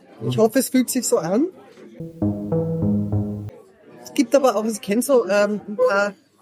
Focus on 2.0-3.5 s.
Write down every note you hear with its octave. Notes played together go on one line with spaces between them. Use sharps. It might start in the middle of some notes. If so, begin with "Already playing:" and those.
Already playing: E3
G#2
E3
G#2
G#2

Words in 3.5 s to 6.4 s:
Es gibt aber auch, ich kenne so ähm, ein paar